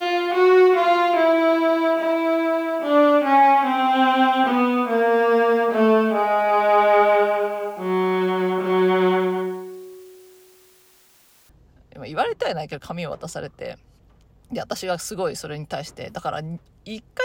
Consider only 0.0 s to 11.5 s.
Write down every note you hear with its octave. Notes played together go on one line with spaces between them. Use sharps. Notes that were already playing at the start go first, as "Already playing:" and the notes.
Already playing: F4
F#4
F4
E4
E4
D4
C#4
C4
B3
A#3
A3
G#3
F#3
F#3